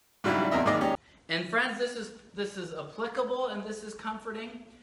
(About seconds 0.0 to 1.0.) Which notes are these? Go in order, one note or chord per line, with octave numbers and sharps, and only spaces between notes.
G#2 C#3 F#3 G3 D4 E4
E2 C4 A#4 D#5 E5
G#2 D#3 A#3 G#4 D5 D#5
C#4 G4